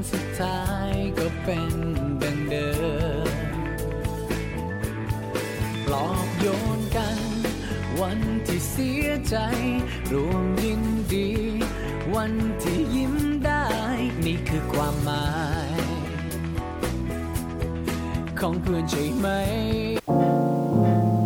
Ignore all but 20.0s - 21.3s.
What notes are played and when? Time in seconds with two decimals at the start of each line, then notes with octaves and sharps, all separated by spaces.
20.08 D3 F3 A#3 C#4 F4
20.72 A2 F3 G#3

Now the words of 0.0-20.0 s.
สุดท้ายก็เป็นดังเดิมปลอบโยนกันวันที่เสียใจรวมยินดีวันที่ยิ้มได้นี่คือความหมายของเพื่อนใช่ไหม